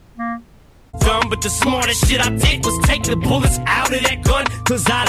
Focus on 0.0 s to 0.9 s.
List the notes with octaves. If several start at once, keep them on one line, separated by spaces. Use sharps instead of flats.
A#3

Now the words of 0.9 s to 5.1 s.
dumb. But the smartest shit I did was take the bullets out of that gun, cause I'd